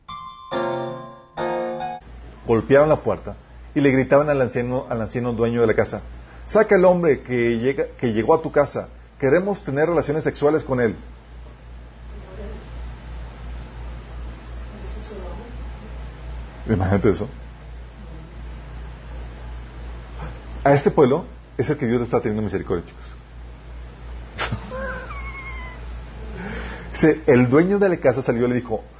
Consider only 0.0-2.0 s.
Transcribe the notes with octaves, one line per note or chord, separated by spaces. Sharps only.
C6 D6
C3 F3 A#3 C#4 C6 D6
F3 A#3 D#4 F#5 G#5
F#5 G#5